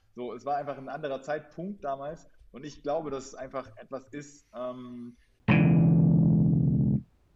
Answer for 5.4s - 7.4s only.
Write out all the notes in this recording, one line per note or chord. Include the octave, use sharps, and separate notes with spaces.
E1 C#2 D3 E3